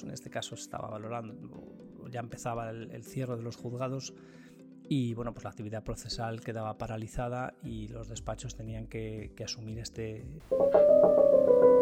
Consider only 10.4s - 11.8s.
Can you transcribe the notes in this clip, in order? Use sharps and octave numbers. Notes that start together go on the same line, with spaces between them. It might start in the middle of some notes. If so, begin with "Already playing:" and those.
C5
C#5
D5
D#5
D5
C#5
C5
B4
B4